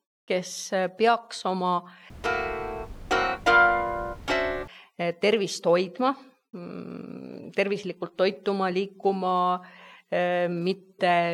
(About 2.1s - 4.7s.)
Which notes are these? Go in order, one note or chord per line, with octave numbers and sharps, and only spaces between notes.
A2 A3 A#3 F#4
A2 F#3 A#3 C4 F#4
G3 B3 F4 A#4 D5 F5
C#4 D4 F#4 C5 E5